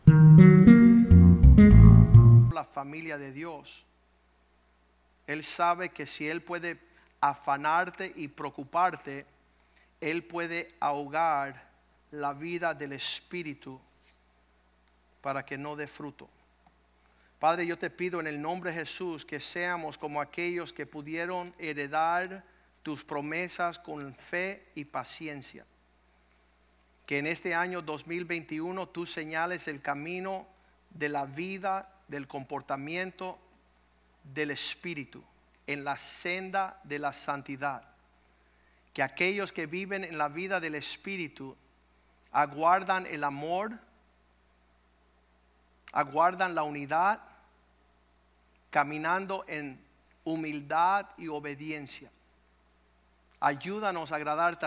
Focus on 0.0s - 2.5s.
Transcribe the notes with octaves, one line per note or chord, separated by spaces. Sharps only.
D#3
F#3
A#3
F2
C2
G#3
A1
A#2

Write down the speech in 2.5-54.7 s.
la familia de Dios. Él sabe que si él puede afanarte y preocuparte, Él puede ahogar la vida del Espíritu para que no dé fruto. Padre, yo te pido en el nombre de Jesús que seamos como aquellos que pudieron heredar tus promesas con fe y paciencia. Que en este año 2021 tú señales el camino de la vida, del comportamiento, del Espíritu en la senda de la santidad. Que aquellos que viven en la vida del Espíritu aguardan el amor, aguardan la unidad, caminando en humildad y obediencia. Ayúdanos a agradarte